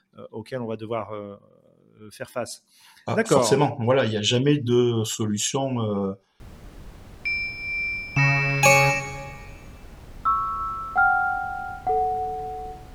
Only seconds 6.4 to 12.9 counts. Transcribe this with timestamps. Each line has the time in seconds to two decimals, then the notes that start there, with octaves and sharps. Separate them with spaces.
7.25 D7
8.16 C#3 A#6 C#7 E7
8.63 C#5 G#5 D6 D7 E7
10.25 C#6 E6
10.96 F#5 G5 F6
11.87 A4 F#5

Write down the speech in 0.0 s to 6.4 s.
auquel on va devoir faire face. Ah, D'accord. Forcément, voilà, il n'y a jamais de solution.